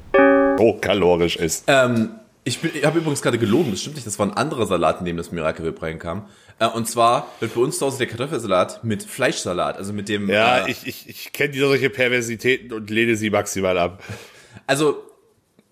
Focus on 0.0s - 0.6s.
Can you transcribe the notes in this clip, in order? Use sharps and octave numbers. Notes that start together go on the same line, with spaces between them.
C#4 G4 C#5